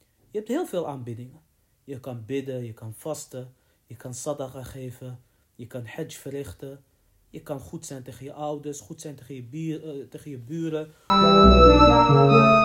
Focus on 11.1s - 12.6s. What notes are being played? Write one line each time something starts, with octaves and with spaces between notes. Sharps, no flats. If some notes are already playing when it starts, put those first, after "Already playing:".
Already playing: G3 E6
E3
B1
D4
A#3
C#3
A3 D#6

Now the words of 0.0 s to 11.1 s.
Je hebt heel veel aanbiddingen. Je kan bidden, je kan vasten, je kan sadaqa geven, je kan hajj verrichten. Je kan goed zijn tegen je ouders, goed zijn tegen je, je buren,